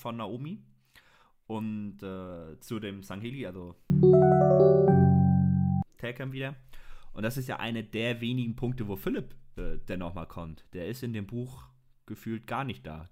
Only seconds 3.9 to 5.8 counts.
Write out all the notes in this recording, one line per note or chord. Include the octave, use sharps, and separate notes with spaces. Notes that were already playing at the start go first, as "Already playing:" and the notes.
Already playing: E2 D3 F#3
F#4
E5
F#5
E5
D5
C#5
G4
F#2 C#3 F#3 G5